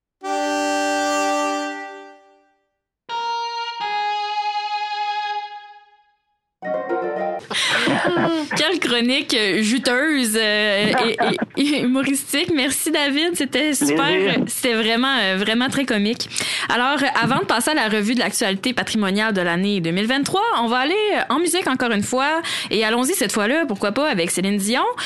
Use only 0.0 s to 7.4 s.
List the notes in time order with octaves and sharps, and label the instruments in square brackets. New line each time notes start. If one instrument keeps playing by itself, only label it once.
[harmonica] D4 G4
[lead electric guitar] A#4
G#4
[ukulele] C#4 D#5 F#5
C5
F4 A#4 F#5
A4 D5
D#5 F5 G5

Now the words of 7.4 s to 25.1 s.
Quelle chronique juteuse euh, et, humoristique. Merci David, c'était super. C'était vraiment, euh, vraiment très comique. Alors, avant de passer à la revue de l'actualité patrimoniale de l'année 2023, on va aller en musique encore une fois. Et allons-y cette fois-là, pourquoi pas, avec Céline Dion,